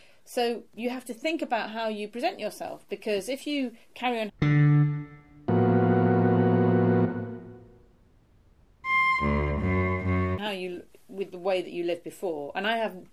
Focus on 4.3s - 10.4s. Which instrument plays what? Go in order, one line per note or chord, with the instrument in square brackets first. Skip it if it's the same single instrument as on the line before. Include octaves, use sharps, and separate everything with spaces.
[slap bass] D3
[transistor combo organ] A2 F3 A#3 B3 F#4
[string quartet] C6
D2
F#2
F#2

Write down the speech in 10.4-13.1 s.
how you with the way that you lived before, and I have,